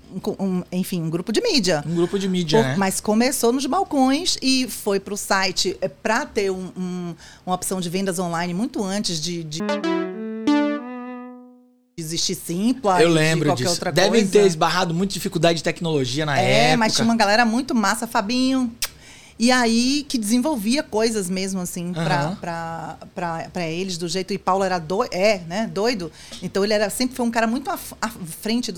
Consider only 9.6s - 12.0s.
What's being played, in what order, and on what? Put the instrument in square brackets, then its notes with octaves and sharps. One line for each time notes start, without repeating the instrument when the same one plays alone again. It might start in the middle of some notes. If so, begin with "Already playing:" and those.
Already playing: [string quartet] G#3
[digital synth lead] D4
[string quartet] F#3 [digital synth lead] E4
[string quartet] A3
[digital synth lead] D4
[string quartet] B3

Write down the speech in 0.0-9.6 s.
um- um- enfim, um grupo de mídia. Um grupo de mídia, Por- né? Mas começou nos balcões e foi para o site para ter um- um- uma opção de vendas online muito antes de, de